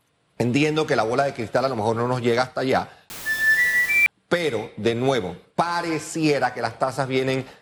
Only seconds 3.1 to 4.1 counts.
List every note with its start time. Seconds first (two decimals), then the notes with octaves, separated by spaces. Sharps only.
3.26 A6
3.46 A6
3.57 B6
3.89 D7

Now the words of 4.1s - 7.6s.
pero de nuevo, pareciera que las tasas vienen